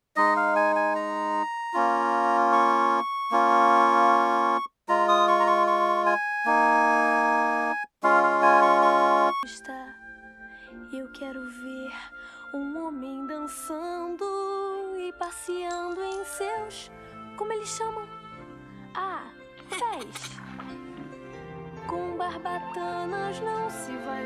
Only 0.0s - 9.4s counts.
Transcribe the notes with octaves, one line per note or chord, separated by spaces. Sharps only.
G#3 D#4 D#5
F5
G#5
G#5
A#5
A#3 C#4 F4
C#6
A#3 C#4 F4
G#3 F4 A#5
D#6
C#6
A#5
C#6
C#6
G#5
A#3 D#4
G#3 C#4 F4 F5
F5
G#5
C#6
C#6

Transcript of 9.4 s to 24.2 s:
está. Eu quero ver um homem dançando e passeando em seus como eles chamam? Ah, pés. Com barbatanas não se vai